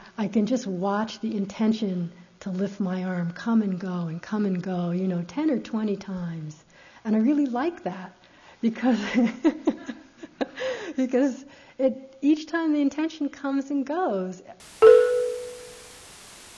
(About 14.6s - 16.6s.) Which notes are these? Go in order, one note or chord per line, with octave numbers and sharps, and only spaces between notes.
A4 B4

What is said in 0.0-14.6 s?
I can just watch the intention to lift my arm come and go and come and go, you know, 10 or 20 times. And I really like that because because it, each time the intention comes and goes,